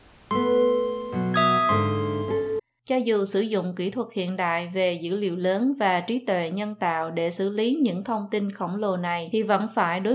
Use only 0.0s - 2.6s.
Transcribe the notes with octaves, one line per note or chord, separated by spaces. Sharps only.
A3 B3 C6
B2 F#3
E5 D#6 G#6
G#2 D3 A#3 C6
C#4 A4